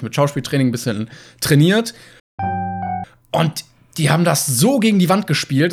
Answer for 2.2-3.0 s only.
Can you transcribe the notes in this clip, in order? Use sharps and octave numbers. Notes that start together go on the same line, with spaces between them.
G2 F#3 G5
F#5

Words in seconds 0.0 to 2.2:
mit Schauspieltraining ein bisschen trainiert.